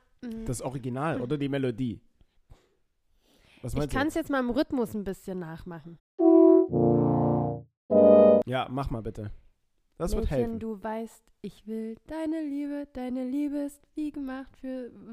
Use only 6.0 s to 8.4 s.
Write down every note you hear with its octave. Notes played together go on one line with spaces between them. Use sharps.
E4 F#4
F2 A#2 D3
G2 G#3 A#3 D4 B4 D#5